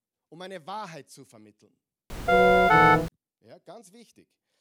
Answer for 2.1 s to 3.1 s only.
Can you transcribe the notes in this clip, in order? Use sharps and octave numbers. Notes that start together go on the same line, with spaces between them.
F#3 B4 F5
A#2 D#3 E3 A4 F#5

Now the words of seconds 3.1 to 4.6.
Ja, ganz wichtig.